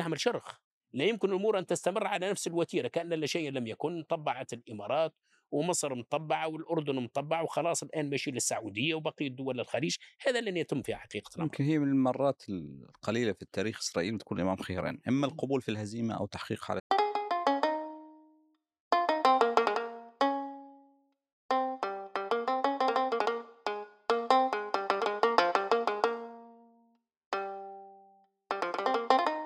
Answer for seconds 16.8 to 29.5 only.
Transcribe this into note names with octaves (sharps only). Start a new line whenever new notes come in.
G4
G#4
G#4
F4
C#4
D#4
F4
D#4
C4
A#3
A#3
G#3
A#3
C#4
C4
G3
G3
A#3
C4
C#4
C4
A#3
C4
A#3
G#3
A#3
G#3
A#3
C4
G#3
G3
G3
A#3
G#3
A#3
F3
G3
A#3
G#3
A#3
G3
G3
F3
F3
G3
C4
A#3
C4
F4
D#4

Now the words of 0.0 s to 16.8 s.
يعمل شرخ. لا يمكن الأمور أن تستمر على نفس الوتيرة كأن لا شيء لم يكن طبعت الإمارات ومصر مطبعة والأردن مطبعة وخلاص الآن ماشي للسعودية وبقية دول الخليج. هذا لن يتم في حقيقة الأمر. يمكن هي من المرات القليلة في التاريخ إسرائيل تكون إمام خيارين إما القبول في الهزيمة أو تحقيق حالة